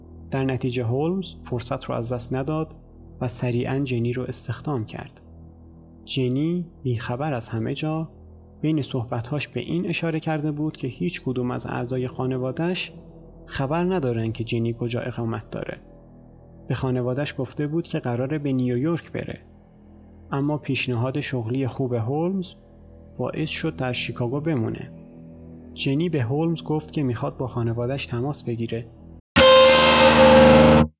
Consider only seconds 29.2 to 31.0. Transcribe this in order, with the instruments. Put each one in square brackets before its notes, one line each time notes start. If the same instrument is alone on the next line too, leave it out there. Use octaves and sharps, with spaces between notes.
[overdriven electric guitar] D#2 C5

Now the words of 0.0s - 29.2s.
در نتیجه هولمز فرصت رو از دست نداد سریعا جنی رو استخدام کرد. جنی بیخبر از همه جا بین صحبتهاش به این اشاره کرده بود که هیچ کدوم از اعضای خانوادش خبر ندارن که جنی کجا اقامت داره. به خانوادش گفته بود که قراره به نیویورک بره. اما پیشنهاد شغلی خوب هولمز باعث شد در شیکاگو بمونه. جنی به هولمز گفت که می‌خواد با خانوادش تماس بگیره